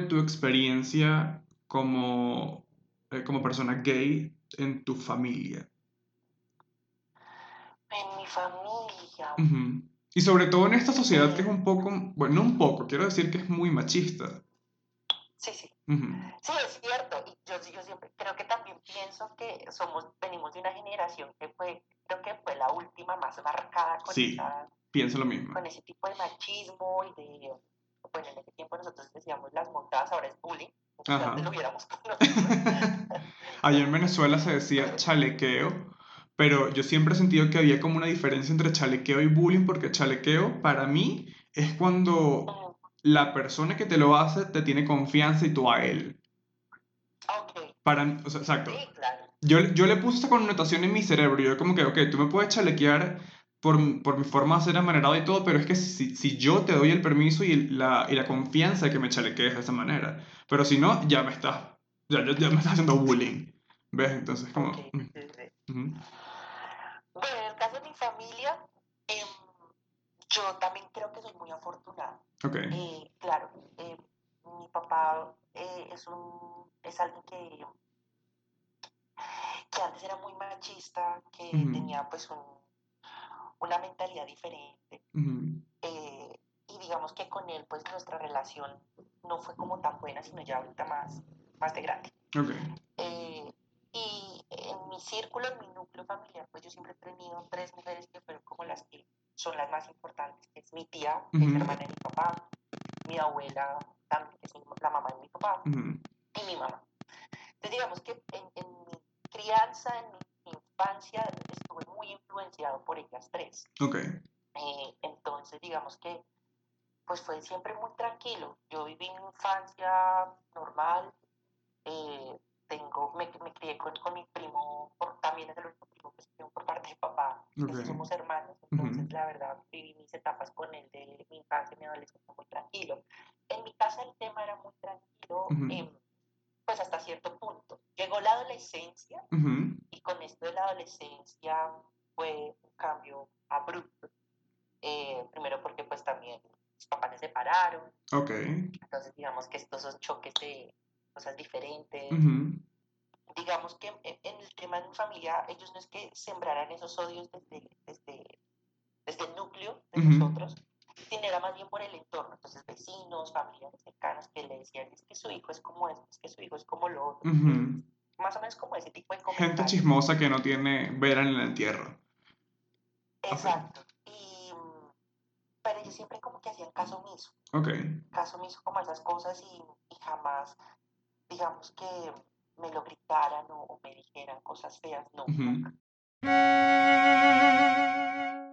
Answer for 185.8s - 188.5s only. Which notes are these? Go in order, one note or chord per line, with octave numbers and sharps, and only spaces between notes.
C#4 F#5